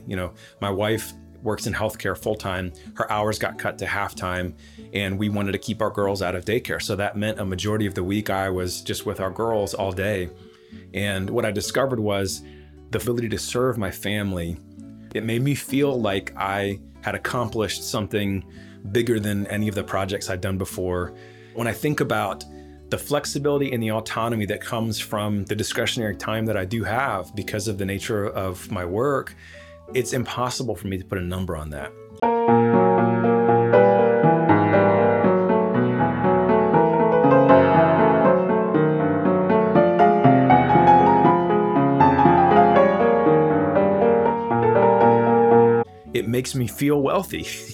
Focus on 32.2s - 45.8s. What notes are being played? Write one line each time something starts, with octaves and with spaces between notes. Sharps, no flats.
A#3 A#4
A#2
F#3
A#2
A#3
A#2
G3 B4
A#3
E3
G#2
G3
A#3
F#3
A3
B2
E2
F#3
A3
E3 A#4
A#4
A3
B4
C#3
C5
F#2 C5
E3
A3
F#3 C5
A3
D#3
G2
F#3
A3
F3 D5
G#3 F5
C3 F5
E2 F#5
G#5
F3
G#5
G#3
A#5
F3 B5
G#3
C#3
F2 A5
G#5
F3
G5
G#3
F5
G3 C#5
A#3
D#3
G2
G3
A#3
A#3 A#4
A#2
A4
G3
A#4
A#2 A#4
A#3
A#2